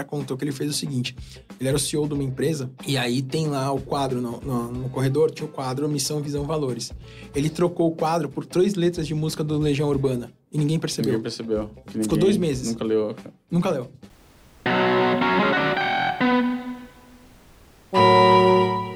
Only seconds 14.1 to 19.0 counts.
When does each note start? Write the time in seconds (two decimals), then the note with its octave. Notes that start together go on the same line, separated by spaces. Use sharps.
14.66 B2 F#3
15.22 F#3 C#4
15.39 G#3 C#4
15.53 F#4 D5
15.77 F#5 G5
16.21 B3
17.94 A2 F#3 A#4 B5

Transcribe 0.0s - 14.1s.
contou que ele fez o seguinte: ele era o CEO de uma empresa e aí tem lá o quadro no, no- no corredor, tinha o quadro Missão, Visão, Valores. Ele trocou o quadro por três letras de música do Legião Urbana e ninguém percebeu. Ninguém percebeu. que Ficou ninguém dois meses. Nunca leu. Nunca leu.